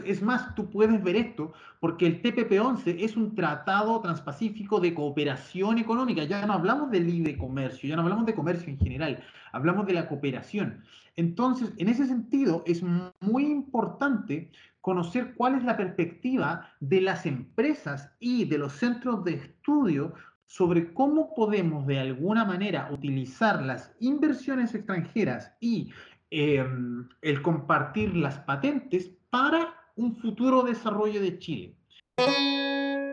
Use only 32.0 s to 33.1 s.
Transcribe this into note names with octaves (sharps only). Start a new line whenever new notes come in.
B3
C#4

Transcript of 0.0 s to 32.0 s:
Es más, tú puedes ver esto porque el TPP-11 es un tratado transpacífico de cooperación económica. Ya no hablamos de libre comercio, ya no hablamos de comercio en general, hablamos de la cooperación. Entonces, en ese sentido, es muy importante conocer cuál es la perspectiva de las empresas y de los centros de estudio sobre cómo podemos de alguna manera utilizar las inversiones extranjeras y em, el compartir las patentes para un futuro desarrollo de Chile.